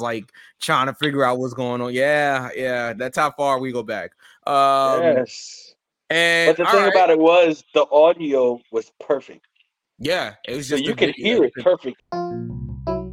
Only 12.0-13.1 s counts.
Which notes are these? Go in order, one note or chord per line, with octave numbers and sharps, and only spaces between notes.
F3 F4
A#2
C2
C2
F#3 E4